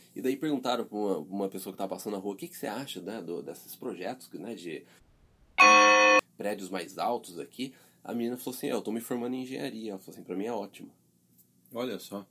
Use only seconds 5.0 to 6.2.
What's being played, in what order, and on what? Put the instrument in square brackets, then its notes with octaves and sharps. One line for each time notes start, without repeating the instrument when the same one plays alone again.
[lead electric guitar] C5 F#5 [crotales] C#6 D#7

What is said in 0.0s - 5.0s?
E daí perguntaram para uma, uma, pessoa que estava passando na rua, o que, que você acha né, do, desses projetos né, de